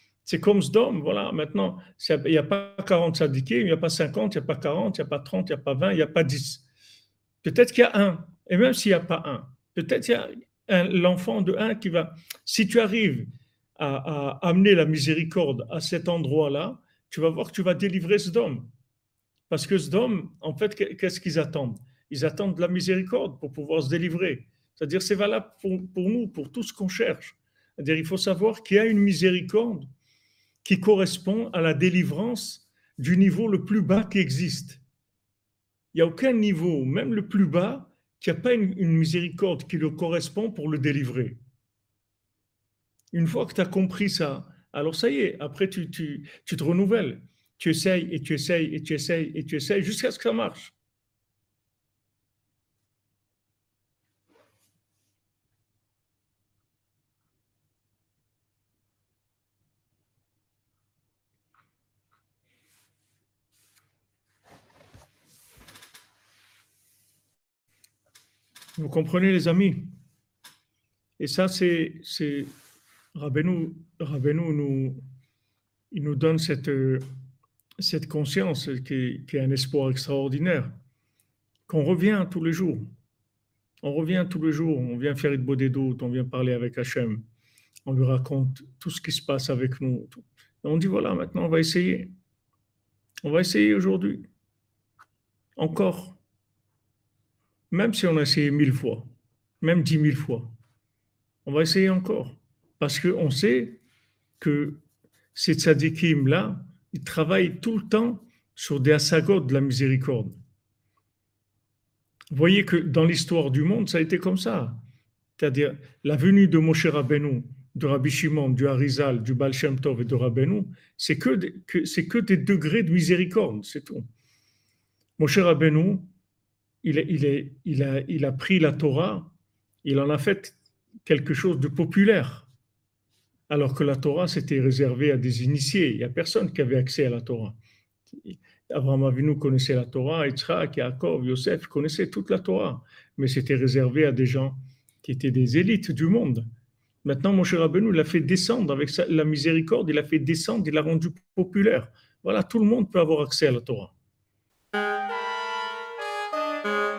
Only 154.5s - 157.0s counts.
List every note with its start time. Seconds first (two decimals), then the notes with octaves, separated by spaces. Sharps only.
154.74 G#3 G5
155.09 A3 A#4 A5 B5
155.97 G#4 D5 G#5
156.33 D4 D#5
156.64 G#3 C4 C#5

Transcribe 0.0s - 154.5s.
C'est comme Sdom, voilà, maintenant, il n'y a pas 40 sadiqués, il n'y a pas 50, il n'y a pas 40, il n'y a pas 30, il n'y a pas 20, il n'y a pas 10. Peut-être qu'il y a un, et même s'il n'y a pas un, peut-être il y a l'enfant de un qui va. Si tu arrives à, amener la miséricorde à cet endroit-là, tu vas voir que tu vas délivrer ce dôme. Parce que ce dôme, en fait, qu'est-ce qu'ils attendent? Ils attendent de la miséricorde pour pouvoir se délivrer. C'est-à-dire, c'est valable pour, pour, nous, pour tout ce qu'on cherche. C'est-à-dire, il faut savoir qu'il y a une miséricorde qui correspond à la délivrance du niveau le plus bas qui existe. Il n'y a aucun niveau, même le plus bas, qui n'a pas une, miséricorde qui le correspond pour le délivrer. Une fois que tu as compris ça, alors ça y est, après tu, tu, tu te renouvelles. Tu essayes et tu essayes et tu essayes et tu essayes jusqu'à ce que ça marche. Vous comprenez, les amis? Et ça, c'est. Rabbeinu, nous, il nous donne cette, conscience qui est, un espoir extraordinaire, qu'on revient tous les jours. On revient tous les jours, on vient faire une des doutes, on vient parler avec Hachem, on lui raconte tout ce qui se passe avec nous. On dit voilà, maintenant on va essayer. On va essayer aujourd'hui. Encore même si on a essayé mille fois, même dix mille fois, on va essayer encore. Parce qu'on sait que ces tzadikim-là, ils travaillent tout le temps sur des asagot de la miséricorde. Vous voyez que dans l'histoire du monde, ça a été comme ça. C'est-à-dire, la venue de Moshe Rabbeinu, de Rabbi Shimon, du Harizal, du Baal Shem Tov et de Rabbeinu, c'est que, que, que des degrés de miséricorde, c'est tout. Moshe Rabbeinu, il, a, pris la Torah, il en a fait quelque chose de populaire. Alors que la Torah, c'était réservé à des initiés. Il n'y a personne qui avait accès à la Torah. Abraham Avinu connaissait la Torah, Yitzhak, Yaakov, Yosef connaissaient toute la Torah. Mais c'était réservé à des gens qui étaient des élites du monde. Maintenant, mon cher Rabbeinu, il a fait descendre avec la miséricorde, il a fait descendre, il l'a rendu populaire. Voilà, tout le monde peut avoir accès à la Torah.